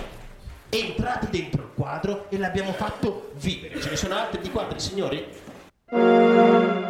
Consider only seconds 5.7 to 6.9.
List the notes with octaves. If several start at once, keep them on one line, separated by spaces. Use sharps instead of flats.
F#3 G#3 A#3 F5